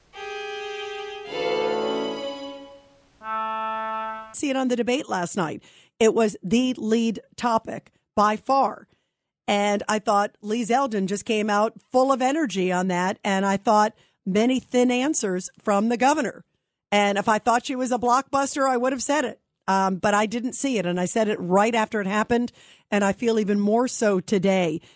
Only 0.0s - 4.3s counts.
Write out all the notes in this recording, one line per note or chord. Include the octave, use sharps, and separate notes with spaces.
G4 G#4
A1 D2 A4 B4 F5 B5
C#4
A3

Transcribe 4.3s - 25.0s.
see it on the debate last night. It was the lead topic by far. And I thought Lee Zeldin just came out full of energy on that. And I thought many thin answers from the governor. And if I thought she was a blockbuster, I would have said it. Um, but I didn't see it. And I said it right after it happened. And I feel even more so today